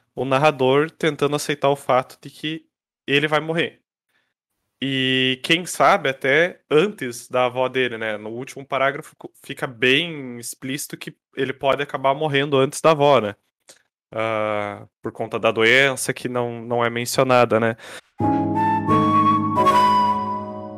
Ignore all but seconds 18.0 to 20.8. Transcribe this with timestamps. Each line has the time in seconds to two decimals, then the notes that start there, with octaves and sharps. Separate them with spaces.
18.20 G#2 E3 G#3 C#4 G#5
18.54 A5
18.88 G#2 D#3 A3 D#4 A4 C#6
19.56 G#3 D#4 F#4 C#5 B5
19.65 C#6
19.73 B5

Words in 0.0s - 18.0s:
o narrador tentando aceitar o fato de que ele vai morrer. E quem sabe até antes da avó dele, né? No último parágrafo fica bem explícito que ele pode acabar morrendo antes da avó, né? Uh, por conta da doença que não, não é mencionada, né?